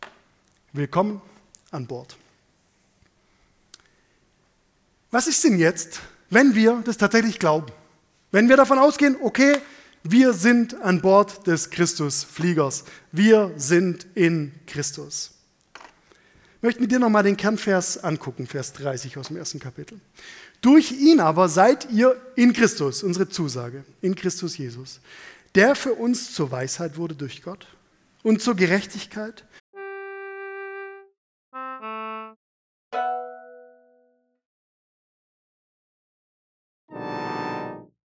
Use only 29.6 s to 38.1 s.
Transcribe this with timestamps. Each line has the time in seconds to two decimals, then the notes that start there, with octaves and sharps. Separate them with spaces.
29.76 G4
31.54 C4
31.81 A3
32.93 B3 B4 E5 F#5
36.91 A#1 B2 D3 G3 D#4 A5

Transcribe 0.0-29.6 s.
Willkommen an Bord. Was ist denn jetzt, wenn wir das tatsächlich glauben? Wenn wir davon ausgehen, okay, wir sind an Bord des Christusfliegers. Wir sind in Christus. Ich möchte mit dir nochmal den Kernvers angucken, Vers 30 aus dem ersten Kapitel. Durch ihn aber seid ihr in Christus, unsere Zusage, in Christus Jesus, der für uns zur Weisheit wurde durch Gott und zur Gerechtigkeit